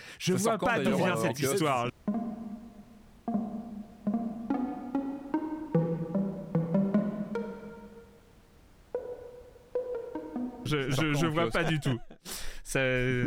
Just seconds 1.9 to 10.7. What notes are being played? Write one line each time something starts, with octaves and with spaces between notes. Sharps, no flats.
G#3
A#3
A#3
G#3
G#3
A#3
C#4
B3
C#4
D#4
E3
G3
E3
G3
G#3
A#4
B4
B4
A#4
D#4
B3